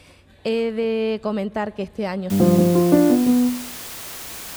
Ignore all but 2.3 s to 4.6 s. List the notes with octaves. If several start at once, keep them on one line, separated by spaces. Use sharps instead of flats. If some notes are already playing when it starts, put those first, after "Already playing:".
Already playing: G2
F3
F3
F4
D4
B3
B3